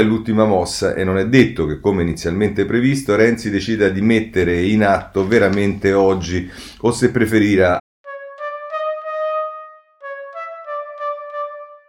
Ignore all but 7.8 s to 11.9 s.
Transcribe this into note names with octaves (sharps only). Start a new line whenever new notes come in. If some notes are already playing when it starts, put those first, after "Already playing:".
C#5
D5
D#5
D#5
C#5
E5
D5
D5
D5